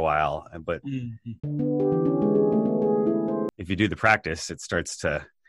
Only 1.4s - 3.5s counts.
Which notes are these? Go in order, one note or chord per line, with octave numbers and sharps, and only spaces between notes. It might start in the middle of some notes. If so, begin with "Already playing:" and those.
D3
B3
G4
E3
C#4
G#3
G#4
A3
B3
G#4
E4
C5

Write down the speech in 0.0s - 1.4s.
while, but mm-hmm.